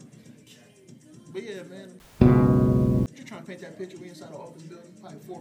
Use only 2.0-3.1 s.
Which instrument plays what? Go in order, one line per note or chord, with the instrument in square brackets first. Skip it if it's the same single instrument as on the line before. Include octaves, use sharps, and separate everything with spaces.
[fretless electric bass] F#1 C#2 B2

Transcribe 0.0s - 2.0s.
But yeah, man,